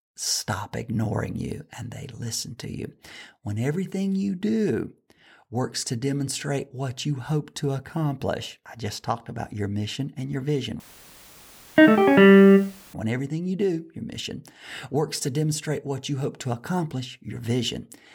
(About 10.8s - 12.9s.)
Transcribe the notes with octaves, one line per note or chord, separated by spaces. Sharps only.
D#4
A3
G4
C#4
G3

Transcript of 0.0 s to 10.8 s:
stop ignoring you and they listen to you. When everything you do works to demonstrate what you hope to accomplish. I just talked about your mission and your vision.